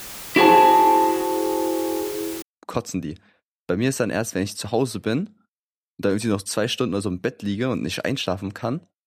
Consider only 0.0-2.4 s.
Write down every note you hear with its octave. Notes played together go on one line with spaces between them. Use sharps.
E4 F#4 G#4 C5 A5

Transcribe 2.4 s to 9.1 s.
kotzen die. Bei mir ist dann erst, wenn ich zu Hause bin und da irgendwie noch zwei Stunden oder so im Bett liege und nicht einschlafen kann,